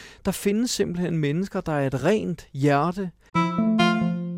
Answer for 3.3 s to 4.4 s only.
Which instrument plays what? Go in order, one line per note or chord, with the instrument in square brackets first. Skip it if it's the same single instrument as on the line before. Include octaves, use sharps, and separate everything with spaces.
[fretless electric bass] F3 [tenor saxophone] E4
[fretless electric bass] A3
[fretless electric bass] F3 [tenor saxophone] F4
[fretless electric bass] F3